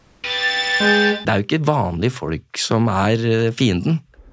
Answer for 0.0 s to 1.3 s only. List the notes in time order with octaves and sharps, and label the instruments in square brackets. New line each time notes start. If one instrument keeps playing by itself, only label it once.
[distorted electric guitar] G4 B4 [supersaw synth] A6
[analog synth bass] G#3 [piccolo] G6